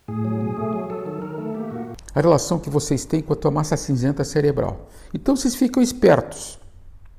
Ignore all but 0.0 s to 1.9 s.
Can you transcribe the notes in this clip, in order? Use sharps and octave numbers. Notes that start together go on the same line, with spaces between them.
A2 G#4
F#3
B2
A3
F#3
F#3 A4
D#3 A4
D#3 A#4
A3 A4
A#3 G4
A#2 F#4